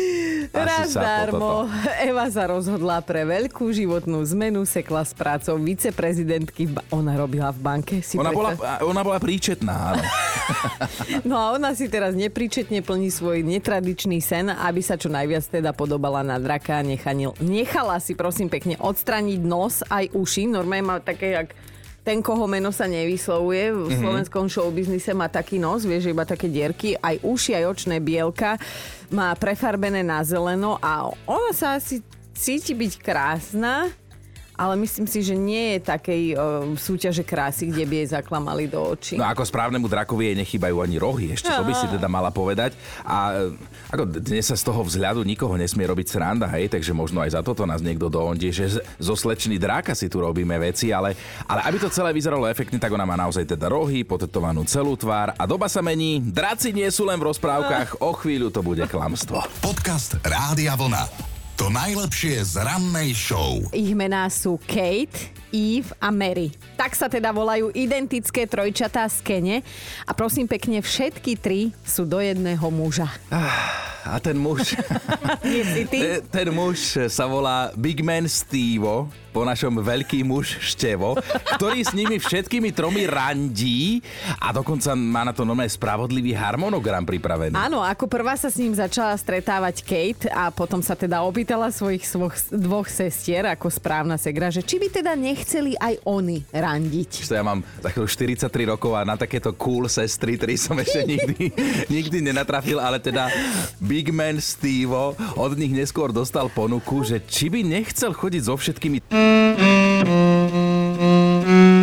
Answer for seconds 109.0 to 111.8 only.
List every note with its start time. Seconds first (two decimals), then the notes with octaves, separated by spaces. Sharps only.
109.12 A3
109.58 G3
110.06 F3
110.52 F3
110.99 F3
111.46 F#3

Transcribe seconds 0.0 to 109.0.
Raz darmo. Eva sa rozhodla pre veľkú životnú zmenu, sekla s prácou viceprezidentky. Ona robila v banke. Si Ona bola, ona bola príčetná, áno. No a ona si teraz nepríčetne plní svoj netradičný sen, aby sa čo najviac teda podobala na draka. Nechanil, nechala si prosím pekne odstraniť nos aj uši. Normálne má také, jak ten, koho meno sa nevyslovuje, v Mhm. slovenskom showbiznise má taký nos, vieš, iba také dierky, aj uši, aj očné bielka, má prefarbené na zeleno a ona sa asi cíti byť krásna, ale myslím si, že nie je takej uh, súťaže krásy, kde by jej zaklamali do očí. No ako správnemu drakovi jej nechýbajú ani rohy, ešte to by si teda mala povedať. A e, ako dnes sa z toho vzhľadu nikoho nesmie robiť sranda, hej, takže možno aj za toto nás niekto doondie, že zo slečny dráka si tu robíme veci, ale, ale aby to celé vyzeralo efektne, tak ona má naozaj teda rohy, potetovanú celú tvár a doba sa mení, draci nie sú len v rozprávkach, o chvíľu to bude klamstvo. Podcast Rádia Vlna. To najlepšie z rannej show. Ich mená sú Kate, Eve a Mary. Tak sa teda volajú identické trojčatá z Kene a prosím pekne, všetky tri sú do jedného muža. A ten muž... Ten, ten muž sa volá Big Man Stevo, po našom veľký muž Števo, ktorý s nimi všetkými tromi randí a dokonca má na to normálne spravodlivý harmonogram pripravený. Áno, ako prvá sa s ním začala stretávať Kate a potom sa teda opýtala svojich svoch, dvoch sestier ako správna segra, že či by teda nechceli aj oni randiť. Čo ja mám za chvíľu 43 rokov a na takéto cool sestry, ktorý som ešte nikdy, nikdy nenatrafil, ale teda Big Man Stevo od nich neskôr dostal ponuku, že či by nechcel chodiť so všetkými